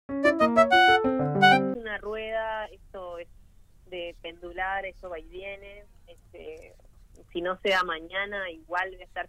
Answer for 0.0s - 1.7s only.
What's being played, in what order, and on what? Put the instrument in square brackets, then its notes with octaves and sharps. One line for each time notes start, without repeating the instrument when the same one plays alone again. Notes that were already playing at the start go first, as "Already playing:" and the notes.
[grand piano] C#4
[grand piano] E4 [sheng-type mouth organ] D5
[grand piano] A#3 [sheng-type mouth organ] D#5
[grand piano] C#5 [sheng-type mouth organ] E5
[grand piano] F4 [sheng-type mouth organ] F#5
[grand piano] A4
C4
D3
G3
[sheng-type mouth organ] F#5
[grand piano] C4 [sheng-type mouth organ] G5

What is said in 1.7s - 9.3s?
una rueda, esto es de pendular, eso va y viene. Este, si no sea mañana, igual voy a estar